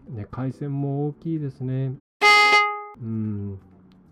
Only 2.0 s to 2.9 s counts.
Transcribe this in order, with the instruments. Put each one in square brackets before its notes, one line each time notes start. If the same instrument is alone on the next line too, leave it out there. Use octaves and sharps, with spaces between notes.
[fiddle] G#4